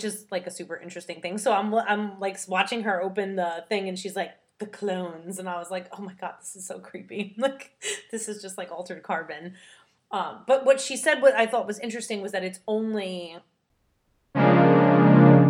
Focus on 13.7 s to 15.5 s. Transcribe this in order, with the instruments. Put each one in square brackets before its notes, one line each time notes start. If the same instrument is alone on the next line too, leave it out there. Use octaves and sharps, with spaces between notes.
[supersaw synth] C#3 F3 G#3 A#3 D4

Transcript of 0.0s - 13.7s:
is like a super interesting thing so i'm i'm like watching her open the thing and she's like the clones and i was like oh my god this is so creepy like this is just like altered carbon um but what she said what i thought was interesting was that it's only